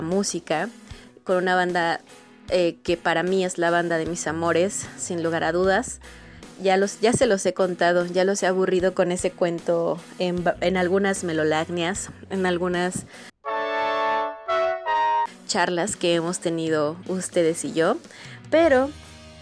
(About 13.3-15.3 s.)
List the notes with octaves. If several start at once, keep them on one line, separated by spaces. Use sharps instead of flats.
D4 A4 C#5 E5 A5 C#6
F#4 E5
G#4 C5 D#5 A#5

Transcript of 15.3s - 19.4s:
charlas que hemos tenido ustedes y yo, pero